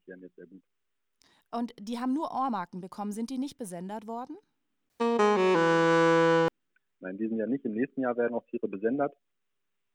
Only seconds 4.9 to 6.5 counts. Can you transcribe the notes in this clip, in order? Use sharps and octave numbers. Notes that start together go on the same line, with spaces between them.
A#3
G#3
F#3
E3